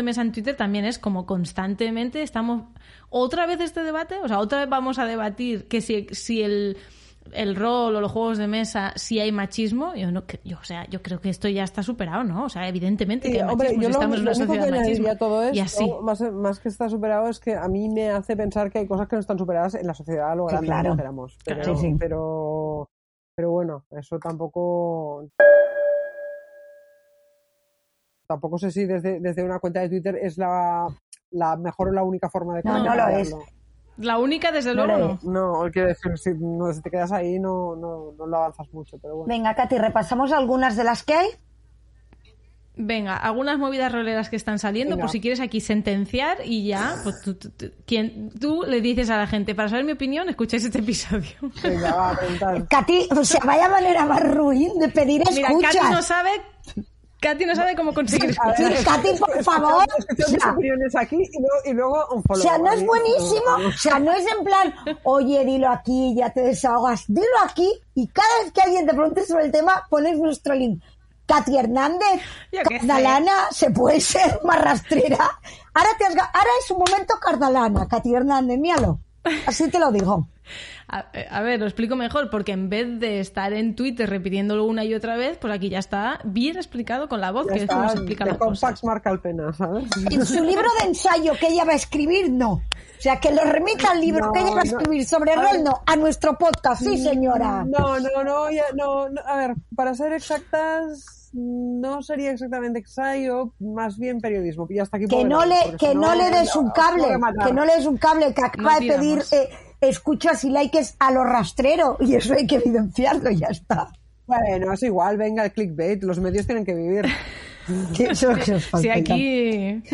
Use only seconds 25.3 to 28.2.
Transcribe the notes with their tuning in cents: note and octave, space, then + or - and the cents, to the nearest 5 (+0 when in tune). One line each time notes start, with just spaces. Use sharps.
D5 -20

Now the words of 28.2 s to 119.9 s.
tampoco sé si desde, desde una cuenta de Twitter es la, la mejor o la única forma de No, no lo es. La única, desde No luego, no. es. No, quiero decir, si, no, si te quedas ahí no, no, no lo avanzas mucho, pero bueno. Venga, Katy, repasamos algunas de las que hay. Venga, algunas movidas roleras que están saliendo, Venga. por si quieres aquí sentenciar y ya, pues tú, tú- tú- quien, tú le dices a la gente, para saber mi opinión, escucháis este episodio. Venga, va. Katy, o sea, vaya manera más ruin de pedir Mira, escuchas. Katy no sabe, Katy no sabe cómo conseguir ver. Sí, Katy, por favor. O sea, tus opiniones aquí y luego, y luego un O follow. sea, no es buenísimo. O sea, no es en plan, oye, dilo aquí, ya te desahogas. Dilo aquí y cada vez que alguien te pregunte sobre el tema, pones nuestro link. Katy Hernández. Cardalana, se puede ser más rastrera. Ahora, te has ahora es un momento Cardalana, Katy Hernández, míralo. Así te lo digo. A, a ver, lo explico mejor, porque en vez de estar en Twitter repitiéndolo una y otra vez, pues aquí ya está bien explicado con la voz, Ya que es como está, se explica de las cosas. Marca el pena, ¿sabes? En su libro de ensayo que ella va a escribir, no. O sea, que lo remita al libro No, que ella va a no. escribir sobre A rol, ver. no. A nuestro podcast, sí, señora. No, no, no, ya, no, no, a ver, para ser exactas, no sería exactamente ensayo, más bien periodismo. Y hasta aquí que no le que no le des un cable que no le des un cable que acaba No de pedir eh, escuchas y likes a lo rastrero y eso hay que evidenciarlo y ya está Bueno, es igual, venga el clickbait, los medios tienen que vivir. Eso es Si aquí.